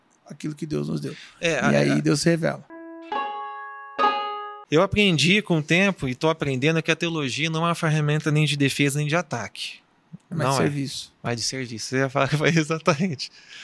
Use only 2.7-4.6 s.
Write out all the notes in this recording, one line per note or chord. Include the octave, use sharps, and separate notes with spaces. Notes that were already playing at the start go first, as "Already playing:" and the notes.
Already playing: E4
G#4 C#5
G#4 C#5 D#6